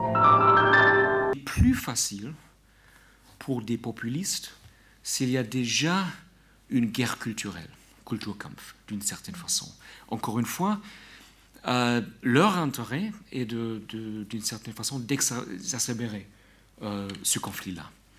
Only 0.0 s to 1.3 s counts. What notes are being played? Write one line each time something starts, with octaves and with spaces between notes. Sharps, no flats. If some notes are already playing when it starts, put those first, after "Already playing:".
Already playing: A2 F3 A#5
E6
D6
E6
G6
A6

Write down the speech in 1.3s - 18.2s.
plus facile pour des populistes s'il y a déjà une guerre culturelle, Kulturkampf, d'une certaine façon. Encore une fois, leur intérêt est d'une certaine façon d'exacerber ce conflit-là,